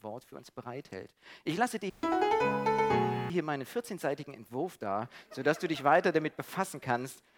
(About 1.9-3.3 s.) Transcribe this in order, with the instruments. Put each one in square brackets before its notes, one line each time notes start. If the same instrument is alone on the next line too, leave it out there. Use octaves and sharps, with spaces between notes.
[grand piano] E4
F#4
G#4
A4
C#3 G#3 B4
A4
A4
B2 F#3 A3 G#4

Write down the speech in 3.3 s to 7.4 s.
hier meinen 14-seitigen Entwurf da, sodass du dich weiter damit befassen kannst,